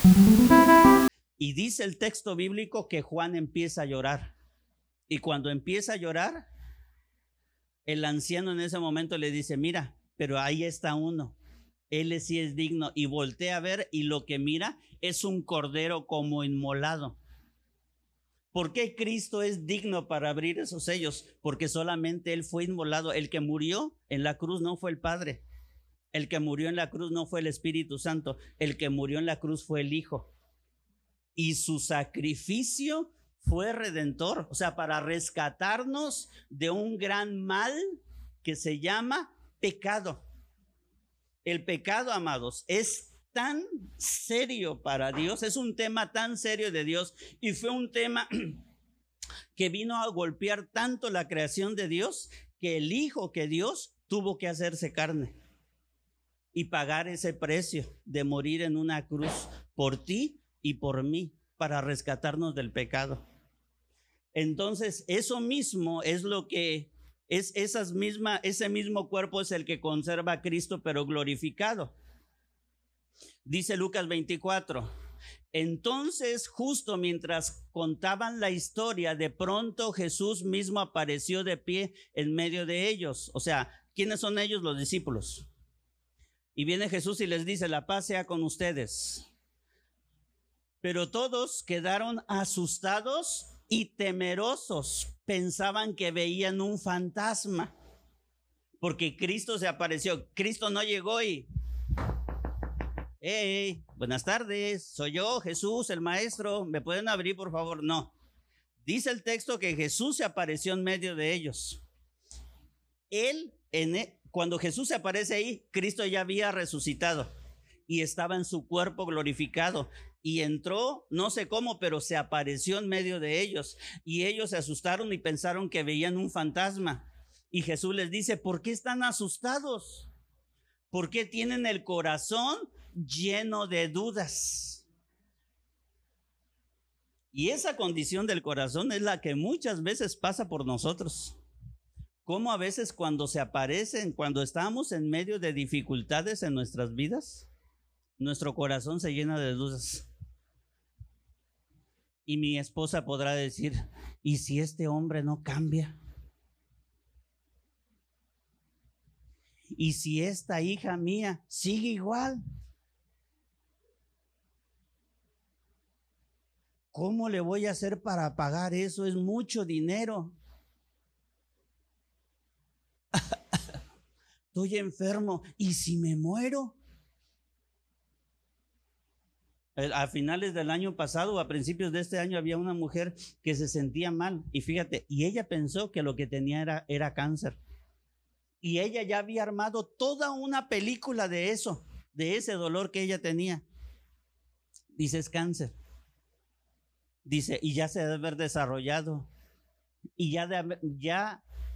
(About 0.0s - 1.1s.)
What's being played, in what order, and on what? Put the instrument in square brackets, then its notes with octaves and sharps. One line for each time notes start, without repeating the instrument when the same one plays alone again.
[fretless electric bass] F#3
G3
A3
B3
[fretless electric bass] C4 [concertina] E4
[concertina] E4
[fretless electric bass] C4 [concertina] G4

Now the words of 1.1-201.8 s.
Y dice el texto bíblico que Juan empieza a llorar. Y cuando empieza a llorar, el anciano en ese momento le dice, mira, pero ahí está uno él sí es digno y voltea a ver y lo que mira es un cordero como inmolado. ¿Por qué Cristo es digno para abrir esos sellos? Porque solamente Él fue inmolado. El que murió en la cruz no fue el Padre. El que murió en la cruz no fue el Espíritu Santo. El que murió en la cruz fue el Hijo. Y su sacrificio fue redentor. O sea, para rescatarnos de un gran mal que se llama pecado. El pecado, amados, es tan serio para Dios, es un tema tan serio de Dios y fue un tema que vino a golpear tanto la creación de Dios que el Hijo que Dios tuvo que hacerse carne y pagar ese precio de morir en una cruz por ti y por mí para rescatarnos del pecado. Entonces, eso mismo es lo que es esas misma, ese mismo cuerpo es el que conserva a Cristo, pero glorificado. Dice Lucas 24. Entonces, justo mientras contaban la historia, de pronto Jesús mismo apareció de pie en medio de ellos. O sea, ¿quiénes son ellos? Los discípulos. Y viene Jesús y les dice, la paz sea con ustedes. Pero todos quedaron asustados y temerosos pensaban que veían un fantasma, porque Cristo se apareció. Cristo no llegó y, hey, buenas tardes, soy yo, Jesús, el maestro, ¿me pueden abrir, por favor? No. Dice el texto que Jesús se apareció en medio de ellos. Él, en, e, cuando Jesús se aparece ahí, Cristo ya había resucitado y estaba en su cuerpo glorificado y entró, no sé cómo, pero se apareció en medio de ellos y ellos se asustaron y pensaron que veían un fantasma. Y Jesús les dice, ¿por qué están asustados? ¿Por qué tienen el corazón lleno de dudas? Y esa condición del corazón es la que muchas veces pasa por nosotros. Como a veces cuando se aparecen, cuando estamos en medio de dificultades en nuestras vidas, nuestro corazón se llena de dudas. Y mi esposa podrá decir, ¿y si este hombre no cambia? ¿Y si esta hija mía sigue igual? ¿Cómo le voy a hacer para pagar eso? Es mucho dinero. Estoy enfermo. ¿Y si me muero? A finales del año pasado o a principios de este año había una mujer que se sentía mal y fíjate, y ella pensó que lo que tenía era, cáncer. Y ella ya había armado toda una película de eso, de ese dolor que ella tenía. Dice, es cáncer. Dice, y ya se debe haber desarrollado. Y ya, ya